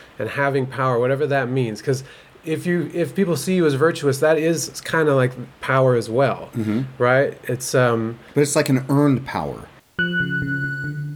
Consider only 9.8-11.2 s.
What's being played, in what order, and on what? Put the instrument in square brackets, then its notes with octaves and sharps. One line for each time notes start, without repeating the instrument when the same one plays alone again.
[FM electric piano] F3 F#6
C#3
C#3
C#3
D3